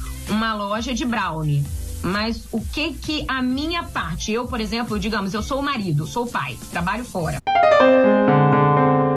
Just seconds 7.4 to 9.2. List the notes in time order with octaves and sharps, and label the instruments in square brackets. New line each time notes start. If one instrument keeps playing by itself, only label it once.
[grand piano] G5
F5
D#5
D5
C4 C5
G#3
D3
D3
C4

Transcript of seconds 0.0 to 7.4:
uma loja de brownie. Mas o que que a minha parte, eu, por exemplo, digamos, eu sou o marido, sou o pai, trabalho fora.